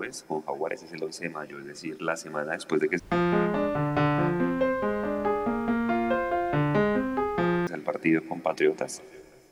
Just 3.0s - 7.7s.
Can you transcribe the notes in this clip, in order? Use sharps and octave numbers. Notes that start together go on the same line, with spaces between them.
F3
G#3
D4
D3
D3
F3
C4
C5
G#3
D4
G#4
A#3
A#3
F4
C5
F4
D3
G#3
C4
G#4
F3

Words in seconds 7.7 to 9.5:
sea el partido con Patriotas.